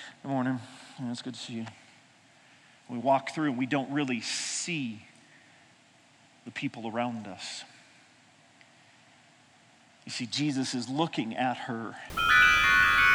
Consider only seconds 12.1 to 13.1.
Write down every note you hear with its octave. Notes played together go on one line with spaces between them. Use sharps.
E6 F6 D#7 G7
D#6 F#6 G#6 A6 B6 D7
D#6 F6 G6 E7 F#7
C#6 A#6 C7
D6 D#6 F#6 G#6 E7
C#6 F#6 G6 C#7 D#7 F#7